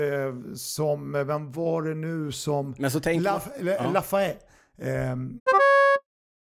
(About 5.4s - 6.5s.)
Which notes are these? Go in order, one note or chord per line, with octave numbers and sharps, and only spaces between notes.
C5
G4
C#5